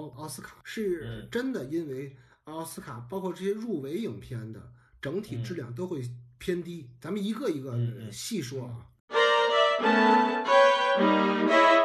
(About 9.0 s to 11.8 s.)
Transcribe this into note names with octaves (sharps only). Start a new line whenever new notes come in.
A#4 C5 D5 A#5
D5 E5
A3 B3 C#4 A#4 A5
B4 C#5 G5
G3 A#3 D#4
E4 G#4 C#5 D#5 E5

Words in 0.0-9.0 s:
奥斯卡，是嗯真的因为奥斯卡包括这些入围影片的整体质量都会偏低。咱们一个一个细说啊。